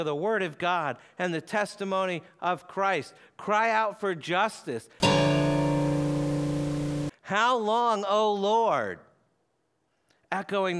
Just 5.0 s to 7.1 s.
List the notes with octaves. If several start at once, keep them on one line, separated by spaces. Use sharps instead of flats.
D3 E3 F3 C#5 A#5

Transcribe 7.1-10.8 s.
How long, O Lord? Echoing